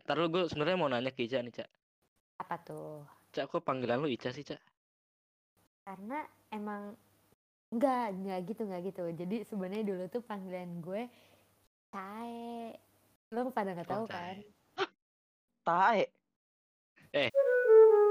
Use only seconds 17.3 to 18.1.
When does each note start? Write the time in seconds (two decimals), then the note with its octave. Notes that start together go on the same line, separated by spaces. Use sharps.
17.35 C#5
17.45 B4
17.67 A4
17.88 G#4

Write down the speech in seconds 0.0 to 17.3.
ntar lu gue sebenarnya mau nanya ke Ica nih, Cak. Apa tuh? Cak, kok panggilan lu Ica sih, Cak? Karena emang enggak, enggak gitu, enggak gitu. Jadi sebenarnya dulu tuh panggilan gue Cae. Lo pada nggak tahu Oh, kan? Cae. Tae. Eh,